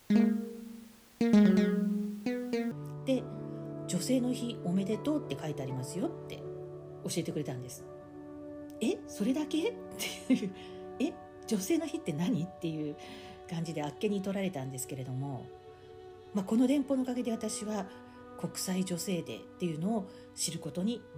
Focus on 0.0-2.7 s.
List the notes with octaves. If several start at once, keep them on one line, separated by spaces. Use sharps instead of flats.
G#3
A#3
A#3
G#3
F#3
G#3
B3
A#3